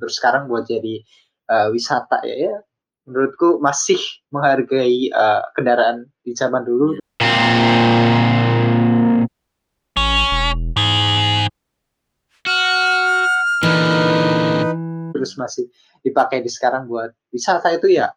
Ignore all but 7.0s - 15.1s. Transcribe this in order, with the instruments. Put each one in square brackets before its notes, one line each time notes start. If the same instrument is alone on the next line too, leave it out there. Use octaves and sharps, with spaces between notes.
[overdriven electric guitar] A#2 C4
[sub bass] A1 [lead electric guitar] C#4
[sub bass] E1
[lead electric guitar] E2 G#4 [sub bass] G#2
[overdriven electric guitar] F#4 [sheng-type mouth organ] F#5 [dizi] F6
[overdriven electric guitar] A#2 D3 [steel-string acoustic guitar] E3 [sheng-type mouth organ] D#4 B4